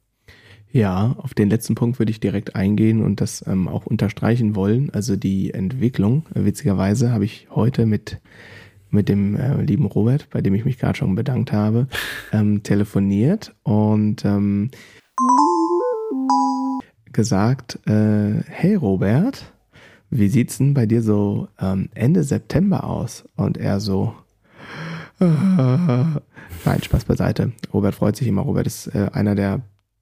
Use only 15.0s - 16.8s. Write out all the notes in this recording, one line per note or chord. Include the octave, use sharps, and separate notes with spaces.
B3 C6
C4 B5
D4 A5 C6
F4
E4
F4
B4
A4
C4
G#5 B5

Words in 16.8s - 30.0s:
gesagt, äh, hey Robert, wie sieht's denn bei dir so ähm, Ende September aus? Und er so, nein, Spaß beiseite. Robert freut sich immer. Robert ist äh, einer der